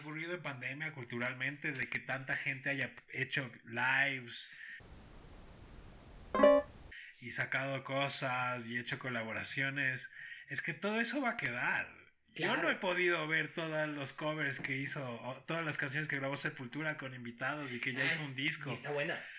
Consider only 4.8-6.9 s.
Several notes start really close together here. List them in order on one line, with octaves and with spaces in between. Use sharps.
C5 C#4 D5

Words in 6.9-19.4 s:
y sacado cosas y hecho colaboraciones. Es que todo eso va a quedar. Yo no he podido ver todos los covers que hizo, todas las canciones que grabó Sepultura con invitados y que ya Ah, hizo un disco, y Está buena.